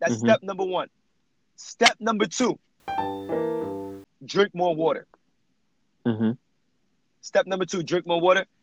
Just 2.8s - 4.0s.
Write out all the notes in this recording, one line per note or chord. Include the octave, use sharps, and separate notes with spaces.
G5
G2 A5
E3 A#3
G2